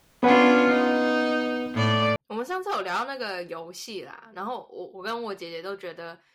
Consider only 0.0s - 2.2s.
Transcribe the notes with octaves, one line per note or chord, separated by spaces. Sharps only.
B3 C#4 D4 F4 B4 F#5
D#4
A2 D5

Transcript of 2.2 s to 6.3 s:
我们上次有聊到那个游戏啦，然后我我跟我姐姐都觉得。